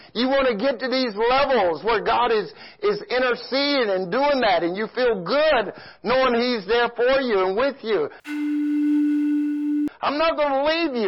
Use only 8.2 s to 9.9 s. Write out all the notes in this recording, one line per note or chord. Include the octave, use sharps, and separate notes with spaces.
D4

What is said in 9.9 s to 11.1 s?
I'm not going to leave you.